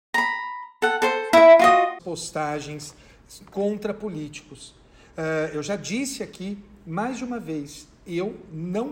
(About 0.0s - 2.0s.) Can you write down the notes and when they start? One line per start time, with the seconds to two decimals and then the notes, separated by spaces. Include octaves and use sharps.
0.14 A#5 B5
0.82 A4 F#5
1.02 A4 C5 C6
1.33 E4 E5
1.59 F4 F#4 D#5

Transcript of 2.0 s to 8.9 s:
postagens contra políticos. Uh, eu já disse aqui mais de uma vez, eu não